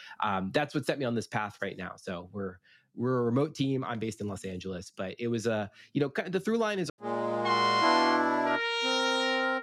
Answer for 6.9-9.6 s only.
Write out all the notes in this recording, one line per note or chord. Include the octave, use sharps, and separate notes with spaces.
A#2 G#3
F4 F#4 C6
B2 D4 E4
A#4
C4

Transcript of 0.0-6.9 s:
um, that's what set me on this path right now. So we're we're a remote team. I'm based in Los Angeles, but it was a you know the through line has